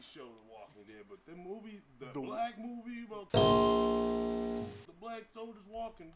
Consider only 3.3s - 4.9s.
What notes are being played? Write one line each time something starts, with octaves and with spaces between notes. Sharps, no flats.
A#1 C6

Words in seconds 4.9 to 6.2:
the black soldiers walking